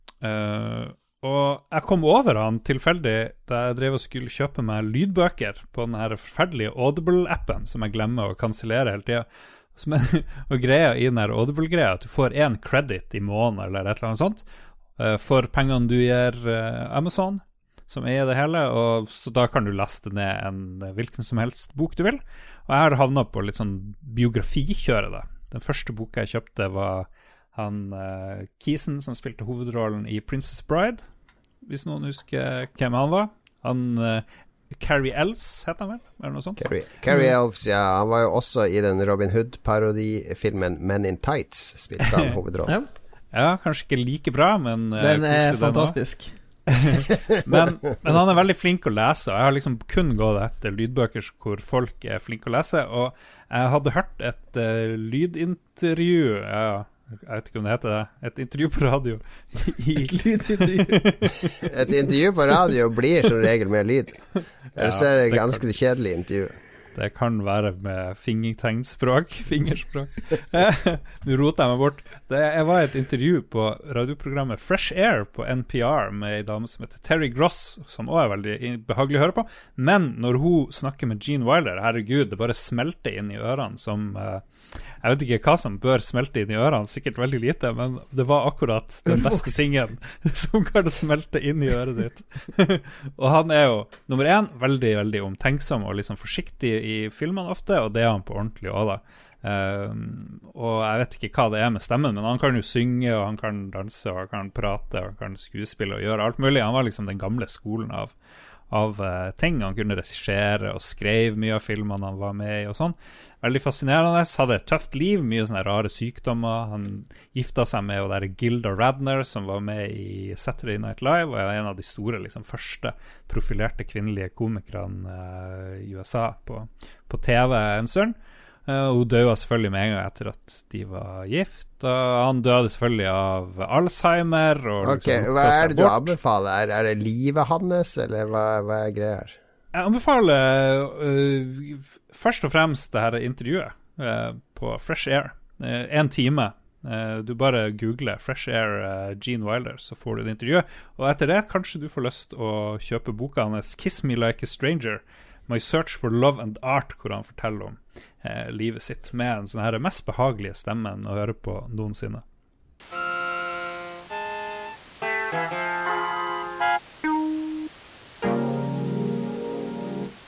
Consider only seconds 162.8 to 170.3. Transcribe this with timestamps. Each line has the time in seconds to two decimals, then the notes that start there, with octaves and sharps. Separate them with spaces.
162.92 F3 E6 F6
164.11 G#3 A5
165.02 A3 G4
165.32 E3 E5 F5 G#5
165.51 F3
165.86 F4 G#4 B5
166.61 F5 G#5 B5
167.04 D#4
168.22 C#3 F3 G3 A#3 G#4 A#4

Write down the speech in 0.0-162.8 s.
Uh, og jeg kom over han tilfeldig da jeg drev og skulle kjøpe meg lydbøker på den her forferdelige Audible-appen som jeg glemmer å kansellere hele tida. Og greia i den her Audible-greia at du får én credit i måneden eller et eller annet sånt eh, for pengene du gir Amazon, som eier det hele, og så da kan du laste ned en eh, hvilken som helst bok du vil. Og jeg har havna på litt sånn biografikjøret, da. Den første boka jeg kjøpte, var han uh, Kisen som spilte hovedrollen i Princess Bride, hvis noen husker hvem han var. Han uh, Carrie Elves, het han vel? Eller noe sånt. Carrie, Carrie Elves, ja. Han var jo også i den Robin Hood-parodifilmen Men in Tights, spilte han hovedrollen. Ja, Ja, kanskje ikke like bra, men uh, den er fantastisk. den fantastisk. Men, men han er veldig flink å lese, og jeg har liksom kun gått etter lydbøker hvor folk er flinke å lese. Og jeg hadde hørt et uh, lydintervju ja, Jeg vet ikke om det heter det. Et intervju på radio. et Lydintervju. Et intervju på radio blir som regel med lyd. Ellers Ja, er det det ganske kjedelig intervju. Det kan være med fingertegnspråk. Fingerspråk. Nå roter jeg meg bort. Det, jeg var i et intervju på radioprogrammet Fresh Air på NPR med ei dame som heter Terry Gross, som òg er veldig behagelig å høre på. Men når hun snakker med Gene Wilder, herregud, det bare smelter inn i ørene som eh, Jeg vet ikke hva som bør smelte inn i ørene, sikkert veldig lite, men det var akkurat den beste tingen som kan smelte inn i øret ditt. og han er jo nummer én veldig veldig omtenksom og liksom forsiktig i filmene ofte, og det er han på ordentlig òg, da. Um, og jeg vet ikke hva det er med stemmen, men han kan jo synge, og han kan danse, og han kan prate, og han kan skuespille og gjøre alt mulig. Han var liksom den gamle skolen av, av eh, ting. Han kunne regissere og skrev mye av filmene han var med i og sånn. Veldig fascinerende. Hadde et tøft liv, mye sånne rare sykdommer. Han gifta seg med og der Gilda Radner, som var med i Saturday Night Live, og er en av de store, liksom, første profilerte kvinnelige komikerne eh, i USA på, på TV en stund. Eh, hun døde selvfølgelig med en gang etter at de var gift. Og han døde selvfølgelig av Alzheimer. Og Ok, liksom Hva er det du anbefaler? Er, er det livet hans, eller hva, hva er greia her? Jeg anbefaler uh, først og fremst det her intervjuet uh, på Fresh Air. Én time. Eh, du bare googler Fresh Air Gene Wilder, så får du et intervju. Og etter det kanskje du får lyst å kjøpe boka hans 'Kiss Me Like a Stranger'. My Search for Love and Art, hvor han forteller om eh, livet sitt med en sånn her mest behagelige stemmen å høre på noensinne.